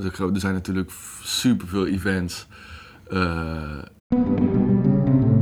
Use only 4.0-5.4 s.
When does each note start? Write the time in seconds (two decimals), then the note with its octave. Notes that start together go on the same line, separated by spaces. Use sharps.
4.12 B3
4.26 G2
4.41 G3
4.54 B2
4.69 G3
4.84 C#3
5.07 C3
5.22 A2